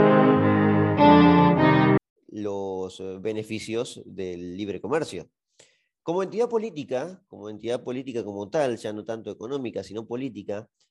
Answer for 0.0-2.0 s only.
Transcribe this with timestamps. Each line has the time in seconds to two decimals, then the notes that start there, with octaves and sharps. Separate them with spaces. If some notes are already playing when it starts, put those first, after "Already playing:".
Already playing: C3 D#3 G#3 C4
0.40 G#2 D#3 G#3
0.99 F2 D3 F3 G#3 D4
1.58 C3 D#3 G3 D#4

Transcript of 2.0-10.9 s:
los eh, beneficios del libre comercio. Como entidad política, como entidad política como tal, ya no tanto económica, sino política,